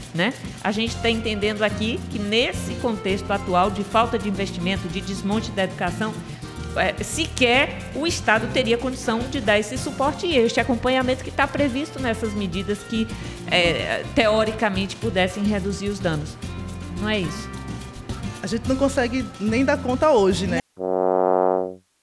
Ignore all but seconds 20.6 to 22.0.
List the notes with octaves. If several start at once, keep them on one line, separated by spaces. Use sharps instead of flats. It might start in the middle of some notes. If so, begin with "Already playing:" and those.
F#2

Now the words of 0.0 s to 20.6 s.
Né? A gente está entendendo aqui que nesse contexto atual de falta de investimento, de desmonte da educação, é, sequer o Estado teria condição de dar esse suporte e este acompanhamento que está previsto nessas medidas que, é, teoricamente, pudessem reduzir os danos. Não é isso? A gente não consegue nem dar conta hoje, né?